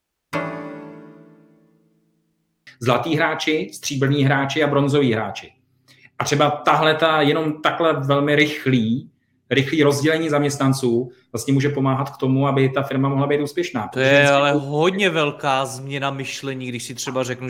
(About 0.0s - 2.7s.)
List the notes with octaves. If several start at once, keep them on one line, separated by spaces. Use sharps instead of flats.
D#3 E3 G3 A3 C#4 D4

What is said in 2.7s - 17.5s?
Zlatý hráči, stříbrní hráči a bronzoví hráči. A třeba tahle ta jenom takhle velmi rychlý rychlé rozdělení zaměstnanců vlastně může pomáhat k tomu, aby ta firma mohla být úspěšná. To je ale hodně velká změna myšlení, když si třeba řeknu,